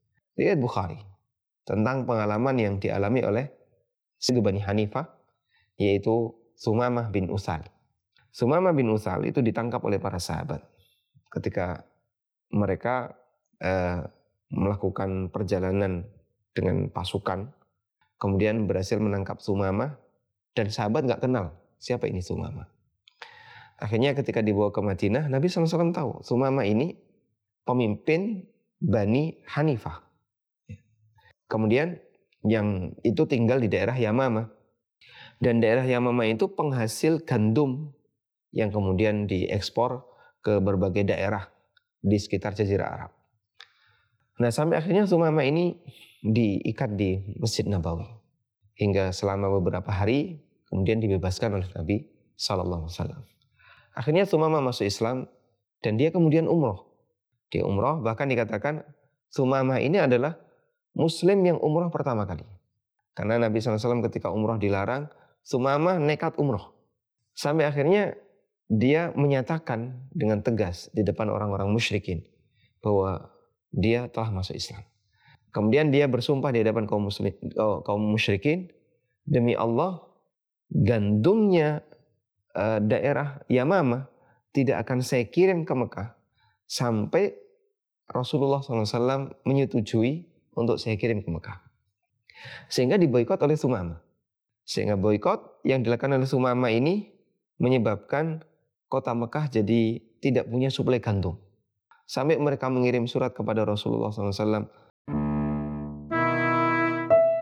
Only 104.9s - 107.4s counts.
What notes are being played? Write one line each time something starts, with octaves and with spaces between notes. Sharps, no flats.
D2
B2 D#3 E4
E5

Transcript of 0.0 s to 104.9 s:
Riwayat Bukhari tentang pengalaman yang dialami oleh Sidhu Bani Hanifah yaitu Sumamah bin Usal. Sumamah bin Usal itu ditangkap oleh para sahabat ketika mereka eh, melakukan perjalanan dengan pasukan, kemudian berhasil menangkap Sumama dan sahabat nggak kenal siapa ini Sumama. Akhirnya ketika dibawa ke Madinah, Nabi SAW tahu Sumama ini pemimpin Bani Hanifah. Kemudian yang itu tinggal di daerah Yamama. Dan daerah Yamama itu penghasil gandum yang kemudian diekspor ke berbagai daerah di sekitar Jazirah Arab. Nah sampai akhirnya Sumama ini diikat di Masjid Nabawi hingga selama beberapa hari kemudian dibebaskan oleh Nabi Wasallam. Akhirnya Sumama masuk Islam dan dia kemudian umroh. Dia umroh bahkan dikatakan Sumama ini adalah Muslim yang umroh pertama kali. Karena Nabi SAW ketika umroh dilarang, Sumama nekat umroh. Sampai akhirnya dia menyatakan dengan tegas di depan orang-orang musyrikin bahwa dia telah masuk Islam. Kemudian dia bersumpah di hadapan kaum muslim, oh, kaum musyrikin demi Allah gandumnya uh, daerah Yamama tidak akan saya kirim ke Mekah sampai Rasulullah SAW menyetujui untuk saya kirim ke Mekah. Sehingga diboikot oleh Sumama. Sehingga boikot yang dilakukan oleh Sumama ini menyebabkan kota Mekah jadi tidak punya suplai gandum. Sampai mereka mengirim surat kepada Rasulullah SAW